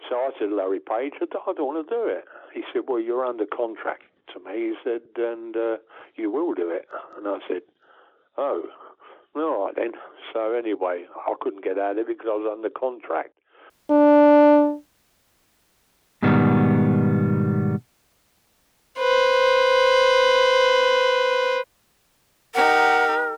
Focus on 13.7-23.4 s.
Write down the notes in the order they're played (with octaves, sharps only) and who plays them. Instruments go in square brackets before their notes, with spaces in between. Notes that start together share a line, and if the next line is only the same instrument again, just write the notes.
[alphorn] D4
[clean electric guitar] G#2 B2 D#3 G3 B3
[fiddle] B4 C5
[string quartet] D#4 G4 [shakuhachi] A#4 [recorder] F#5